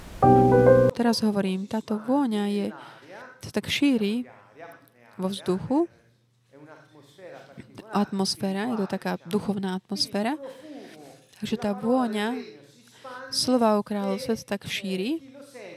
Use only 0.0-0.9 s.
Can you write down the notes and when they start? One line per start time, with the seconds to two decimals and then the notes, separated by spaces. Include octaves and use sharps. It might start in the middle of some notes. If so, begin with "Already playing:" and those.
0.22 B1 B2 G3 C4 G4
0.52 B4
0.66 C5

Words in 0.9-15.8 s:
Teraz hovorím, táto vôňa je, sa tak šíri vo vzduchu, atmosféra, je to taká duchovná atmosféra, takže tá vôňa slova o kráľovstve sa tak šíri.